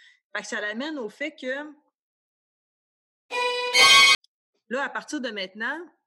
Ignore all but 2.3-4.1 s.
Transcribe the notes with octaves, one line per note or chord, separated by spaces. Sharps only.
B4
C#6 D#6 G6 C7 C#7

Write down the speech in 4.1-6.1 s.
là, à partir de maintenant,